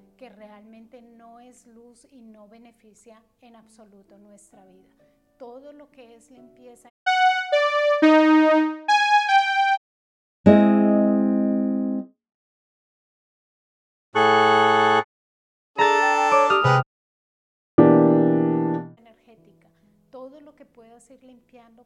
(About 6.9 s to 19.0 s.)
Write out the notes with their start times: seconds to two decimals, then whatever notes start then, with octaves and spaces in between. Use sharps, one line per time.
7.06 F#5
7.52 D5
8.02 D#4
8.88 G#5
9.28 G5
10.46 G#3 C4 E4 D#5
14.15 A2 G#4 A4 C#6 F#6
15.78 D4 G#4 A4 A#5 A6
16.01 G5
16.17 G5
16.31 C#5 D6
16.50 G4 D#6 F6
16.64 C3 G#3 G#4 B4 G5
17.78 B2 E3 A#3 D4 G4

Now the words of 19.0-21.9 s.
energética, todo lo que puedas ir limpiando